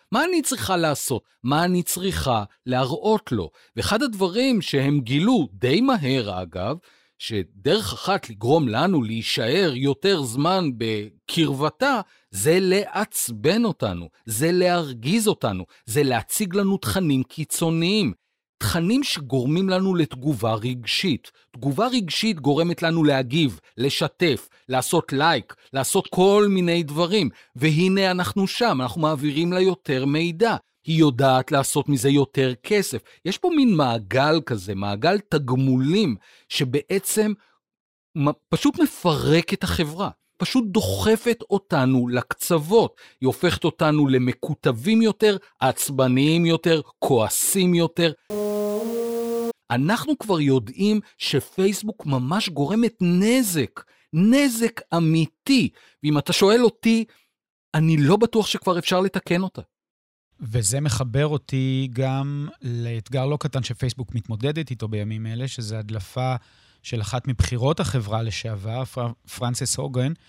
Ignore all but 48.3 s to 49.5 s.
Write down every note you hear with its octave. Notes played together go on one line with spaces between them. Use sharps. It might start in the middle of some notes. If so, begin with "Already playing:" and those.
Already playing: G#3
A#3